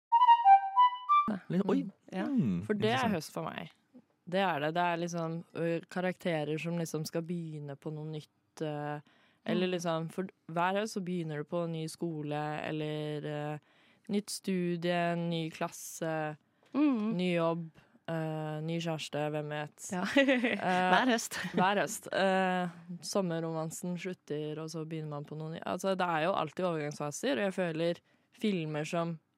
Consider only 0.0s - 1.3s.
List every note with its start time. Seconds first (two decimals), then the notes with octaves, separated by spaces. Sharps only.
0.12 A#5
0.19 B5
0.27 A#5
0.45 G5
0.76 B5
1.09 D6